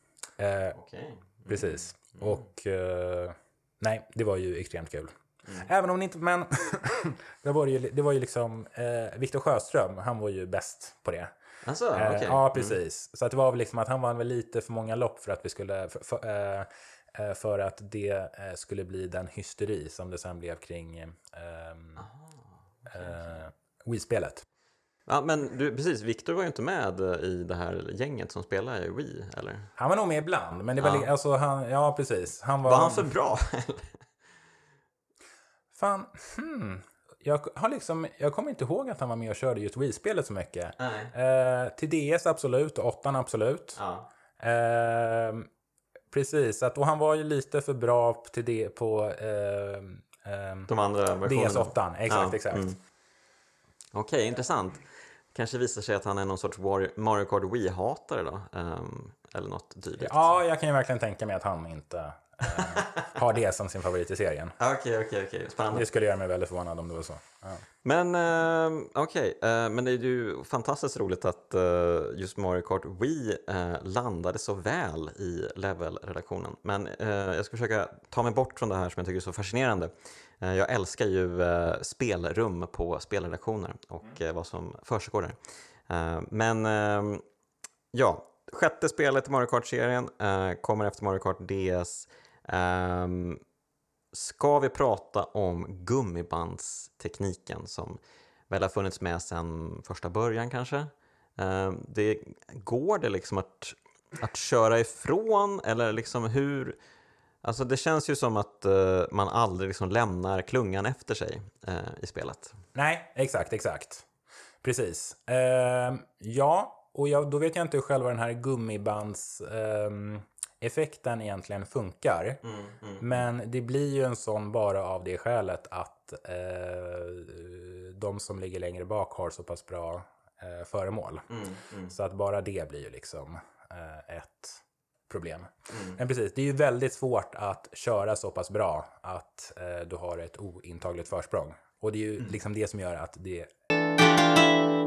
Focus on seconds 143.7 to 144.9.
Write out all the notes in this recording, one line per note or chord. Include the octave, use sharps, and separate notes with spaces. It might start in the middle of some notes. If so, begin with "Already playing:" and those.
Already playing: E3 A3 D4 F4 A4 A5
E3 A3 D4 F4 G4 G5
F4 F5
E4 E5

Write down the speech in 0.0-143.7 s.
Eh, Okej. Precis. Och... Eh, nej, det var ju extremt kul. Även om det inte, men det, var ju, det var ju liksom, eh, Viktor Sjöström, han var ju bäst på det. Alltså, Eh, okej. Ja, precis. Så att det var väl liksom att han vann väl lite för många lopp för att vi skulle, för, för, eh, eh, för att det skulle bli den hysteri som det sen blev kring eh, eh, Wii-spelet. Ja, men du, precis, Viktor var ju inte med eh, i det här gänget som spelar i Wii, eller? Han var nog med ibland, men det var, Ja. alltså han, ja precis. Han var, Var han för bra? Fan, hmm. Jag har liksom, jag kommer inte ihåg att han var med och körde just Wii-spelet så mycket. Nej. Eh, till DS absolut, och åttan absolut. ja. Eh, precis, att, och han var ju lite för bra till det på eh, eh, De andra versionerna? DS8. Exakt, Ja, exakt. mm. Okej, intressant. Kanske visar sig att han är någon sorts Mario Kart Wii-hatare då? Um, eller något dylikt. Ja, jag kan ju verkligen tänka mig att han inte har det som sin favorit i serien. Okej, okej, okej. Spännande. Det skulle göra mig väldigt förvånad om det var så. Ja. Men eh, okej, eh, men det är ju fantastiskt roligt att eh, just Mario Kart Wii eh, landade så väl i Level-redaktionen. Men eh, jag ska försöka ta mig bort från det här som jag tycker är så fascinerande. Eh, jag älskar ju spelrum på spelredaktioner och eh, vad som försiggår där. Men eh, ja, sjätte spelet i Mario Kart-serien kommer efter Mario Kart DS. Um, ska vi prata om gummibandstekniken som väl har funnits med sedan första början kanske? Um, Det, går det liksom att, att köra ifrån eller liksom hur? Alltså det känns ju som att uh, man aldrig liksom lämnar klungan efter sig uh, i spelet. Nej, exakt, exakt. Precis. Uh, ja, och jag, då vet jag inte hur själva den här gummibands... ehm, effekten egentligen funkar. Men det blir ju en sån bara av det skälet att eh, de som ligger längre bak har så pass bra eh, föremål. Så att bara det blir ju liksom eh, ett problem. Men precis, det är ju väldigt svårt att köra så pass bra att eh, du har ett ointagligt försprång. Och det är ju liksom det som gör att det